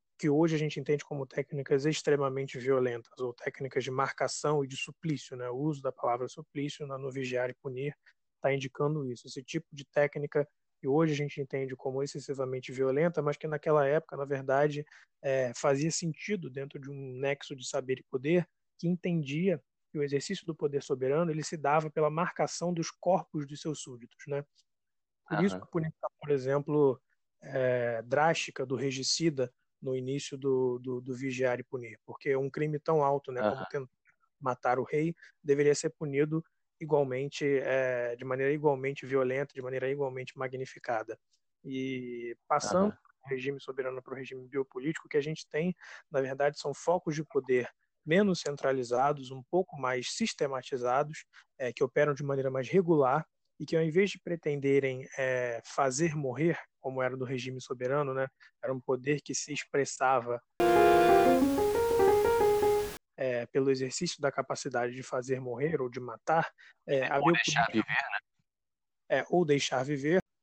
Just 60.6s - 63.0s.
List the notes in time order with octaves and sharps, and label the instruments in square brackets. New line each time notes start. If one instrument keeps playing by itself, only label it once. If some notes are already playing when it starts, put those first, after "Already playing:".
Already playing: [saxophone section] E3 A#3 F4
[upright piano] G#4
G4
C4
C#4
G#4
A#4
A#4
G4
G#4
A#4
G#4
G#4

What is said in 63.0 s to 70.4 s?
é, pelo exercício da capacidade de fazer morrer ou de matar, é, a ou deixar viver, né? É, ou deixar viver,